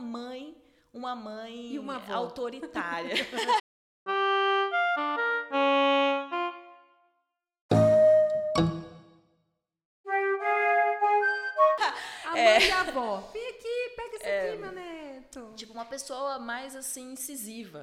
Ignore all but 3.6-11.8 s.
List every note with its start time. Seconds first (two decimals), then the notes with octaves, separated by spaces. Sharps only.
4.08 G4
4.72 F5
4.97 D4
5.17 A#4
5.53 C#4
6.32 F4
7.72 A1 D#5
8.56 E3 C#6
10.06 G4
10.40 G#4 F5
11.01 G#4 G#5
11.21 G6
11.57 D#5 C#6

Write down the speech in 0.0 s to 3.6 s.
mãe uma mãe uma autoritária.